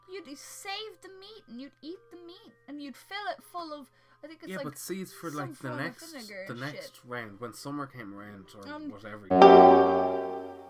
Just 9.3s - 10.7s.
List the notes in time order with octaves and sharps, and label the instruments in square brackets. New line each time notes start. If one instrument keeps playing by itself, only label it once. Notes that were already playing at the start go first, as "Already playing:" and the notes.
Already playing: [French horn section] F#2
[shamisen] G4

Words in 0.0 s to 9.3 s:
you'd you'd save the meat and you'd eat the meat and you'd fill it full of. I think it's Yeah, like but seeds for like the next the next shit. round when summer came around or Um, whatever.